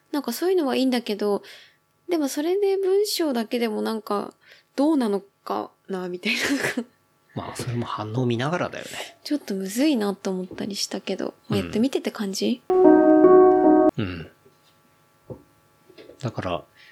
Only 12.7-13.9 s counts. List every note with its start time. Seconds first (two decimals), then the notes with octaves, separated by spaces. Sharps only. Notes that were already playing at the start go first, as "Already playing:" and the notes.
Already playing: F#4
12.84 D#4
13.24 F#4
13.64 D#4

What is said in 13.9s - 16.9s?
うん。だから、